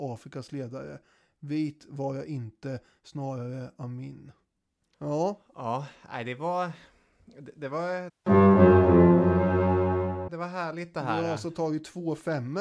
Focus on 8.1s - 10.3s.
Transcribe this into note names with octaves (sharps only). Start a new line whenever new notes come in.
G2
F#2
F2
F#2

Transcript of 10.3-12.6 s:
det var härligt det här. Du har alltså tagit två femmor